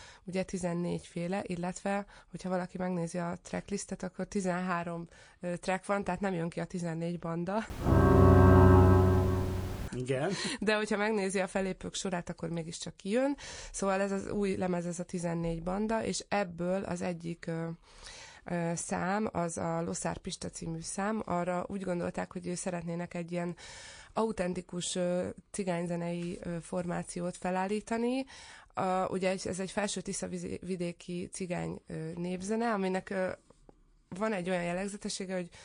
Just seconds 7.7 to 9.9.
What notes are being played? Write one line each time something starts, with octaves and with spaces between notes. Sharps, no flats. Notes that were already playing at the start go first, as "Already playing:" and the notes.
C2 F#2